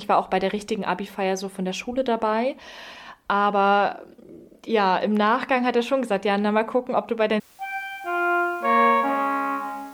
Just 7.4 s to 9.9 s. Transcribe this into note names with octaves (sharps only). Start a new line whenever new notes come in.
G5
F4
A#3 C#5
G#3 C#4